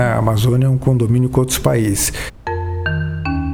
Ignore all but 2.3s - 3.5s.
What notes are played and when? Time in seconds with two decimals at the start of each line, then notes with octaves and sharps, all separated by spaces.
2.47 F2 A#4
2.86 D#3
3.25 D#2 C#4